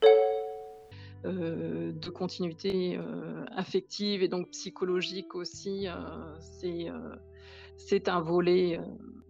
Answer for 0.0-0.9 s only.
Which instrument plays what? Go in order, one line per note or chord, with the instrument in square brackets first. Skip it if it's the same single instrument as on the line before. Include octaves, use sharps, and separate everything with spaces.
[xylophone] A4 C#5 F#5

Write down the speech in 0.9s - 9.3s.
euh, de continuité affective et donc psychologique aussi. c'est un volet